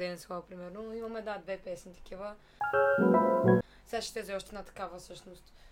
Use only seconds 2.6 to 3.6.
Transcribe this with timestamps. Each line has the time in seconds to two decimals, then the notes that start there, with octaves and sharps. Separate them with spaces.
2.61 G#5 F6
2.73 G#4 C#5 E6 F6 G6
2.98 F#3 G#3 A#3 C#4 F#4 B4
3.14 F4 C5 E5 B5
3.44 A#2 F#3 A3 F#4 B4 G#6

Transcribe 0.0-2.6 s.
ден слава, примерно. но Имам една-две песни такива.